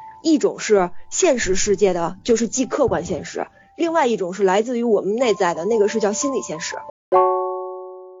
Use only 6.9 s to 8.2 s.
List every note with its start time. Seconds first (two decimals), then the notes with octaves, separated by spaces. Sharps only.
7.12 F#4 C#5 F#5 A5 C#6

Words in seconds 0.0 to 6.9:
一种是现实世界的，就是即客观现实；另外一种是来自于我们内在的那个是叫心理现实。